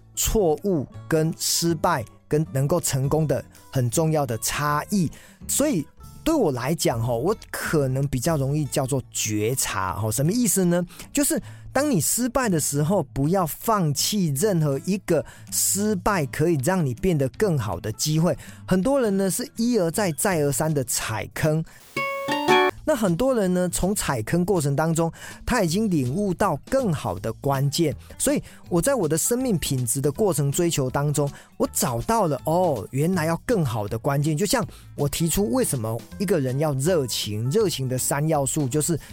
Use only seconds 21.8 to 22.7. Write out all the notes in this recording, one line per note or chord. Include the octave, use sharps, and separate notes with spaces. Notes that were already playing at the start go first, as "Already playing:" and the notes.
C#5
D4 A#5
F#4 A4 D5 G#5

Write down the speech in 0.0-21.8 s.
错误跟失败跟能够成功的很重要的差异，所以对我来讲哈，我可能比较容易叫做觉察哈，什么意思呢？就是。当你失败的时候，不要放弃任何一个失败可以让你变得更好的机会。很多人呢是一而再、再而三的踩坑，